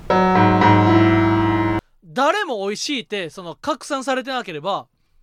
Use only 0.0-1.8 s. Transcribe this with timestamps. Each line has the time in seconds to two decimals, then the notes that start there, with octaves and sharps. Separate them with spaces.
0.10 F#3
0.35 G#2
0.61 G#2
0.87 E4